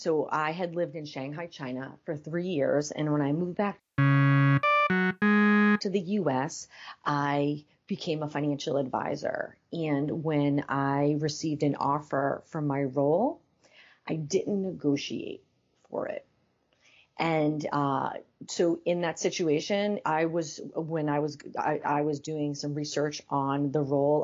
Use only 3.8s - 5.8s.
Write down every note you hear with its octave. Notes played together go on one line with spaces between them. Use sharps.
C#3
D5
F#3
G#3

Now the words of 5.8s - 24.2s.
to the U.S., I became a financial advisor. And when I received an offer for my role, I didn't negotiate for it. And uh, so in that situation, I was when I was I, I was doing some research on the role.